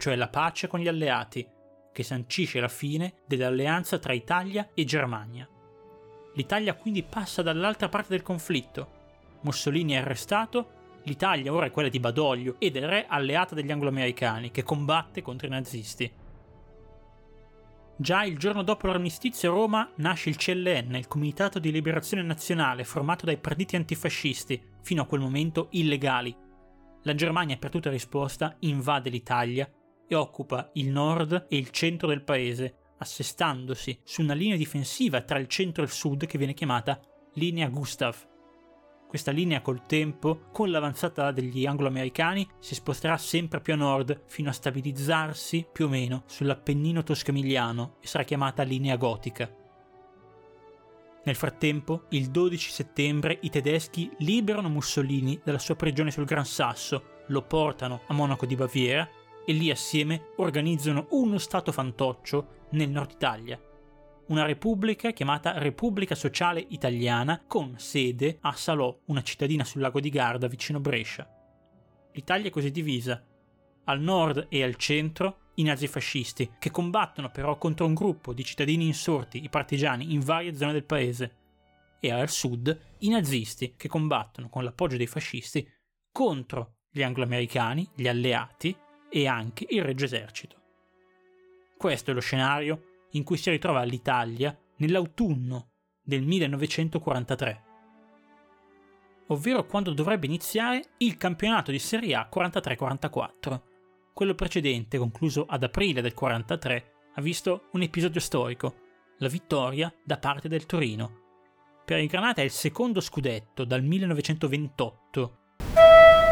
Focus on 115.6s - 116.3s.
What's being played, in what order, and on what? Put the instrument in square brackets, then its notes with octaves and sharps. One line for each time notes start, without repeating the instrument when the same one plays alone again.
[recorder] E5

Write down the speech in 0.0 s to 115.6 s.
cioè la pace con gli alleati, che sancisce la fine dell'alleanza tra Italia e Germania. L'Italia quindi passa dall'altra parte del conflitto. Mussolini è arrestato L'Italia ora è quella di Badoglio e del re alleata degli anglo-americani che combatte contro i nazisti. Già il giorno dopo l'armistizio a Roma nasce il CLN, il Comitato di Liberazione Nazionale, formato dai partiti antifascisti, fino a quel momento illegali. La Germania, per tutta risposta, invade l'Italia e occupa il nord e il centro del paese, assestandosi su una linea difensiva tra il centro e il sud che viene chiamata Linea Gustav. Questa linea col tempo, con l'avanzata degli anglo-americani, si sposterà sempre più a nord fino a stabilizzarsi più o meno sull'Appennino toscamiliano e sarà chiamata linea gotica. Nel frattempo, il 12 settembre, i tedeschi liberano Mussolini dalla sua prigione sul Gran Sasso, lo portano a Monaco di Baviera e lì assieme organizzano uno stato fantoccio nel nord Italia, una repubblica chiamata Repubblica Sociale Italiana con sede a Salò, una cittadina sul lago di Garda vicino Brescia. L'Italia è così divisa. Al nord e al centro i nazifascisti, che combattono però contro un gruppo di cittadini insorti, i partigiani, in varie zone del paese. E al sud i nazisti, che combattono con l'appoggio dei fascisti contro gli angloamericani, gli alleati e anche il Regio Esercito. Questo è lo scenario in cui si ritrova l'Italia nell'autunno del 1943, ovvero quando dovrebbe iniziare il campionato di Serie A 43-44. Quello precedente, concluso ad aprile del 43, ha visto un episodio storico, la vittoria da parte del Torino. Per il Granata è il secondo scudetto dal 1928.